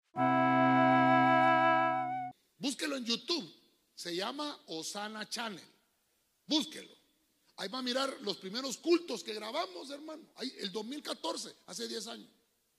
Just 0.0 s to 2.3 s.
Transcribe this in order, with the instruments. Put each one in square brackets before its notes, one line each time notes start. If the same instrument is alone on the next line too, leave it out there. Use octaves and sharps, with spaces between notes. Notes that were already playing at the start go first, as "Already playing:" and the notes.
[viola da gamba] C3 [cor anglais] E4 [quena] F#5